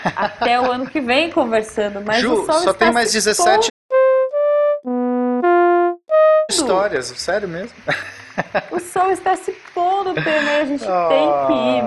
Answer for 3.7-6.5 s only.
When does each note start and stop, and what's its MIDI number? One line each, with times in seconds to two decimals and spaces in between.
3.92 4.25 72
4.33 4.74 74
4.86 5.41 59
5.43 5.91 65
6.11 6.43 75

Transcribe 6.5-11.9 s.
histórias, sério mesmo? O sol está se pondo, Pena, e a gente Ah, tem que ir.